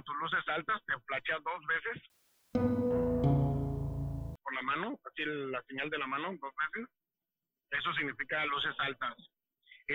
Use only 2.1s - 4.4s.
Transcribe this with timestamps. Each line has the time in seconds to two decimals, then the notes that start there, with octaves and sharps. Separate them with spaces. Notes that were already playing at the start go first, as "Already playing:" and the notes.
2.55 G2 A#2 B3
2.91 A1 E2
3.24 C#3